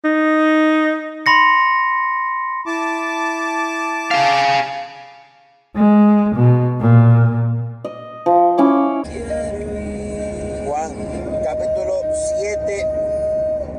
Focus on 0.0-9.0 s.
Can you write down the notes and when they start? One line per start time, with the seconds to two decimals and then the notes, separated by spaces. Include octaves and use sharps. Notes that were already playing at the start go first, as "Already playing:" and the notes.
0.04 D#4
1.26 B5 C6 A#6 C#7
2.66 E4 A5 D6
4.11 G#4 F5
5.75 G#3
6.35 B2
6.80 A#2
7.85 D#5
8.26 F3
8.58 C#4 E4 D6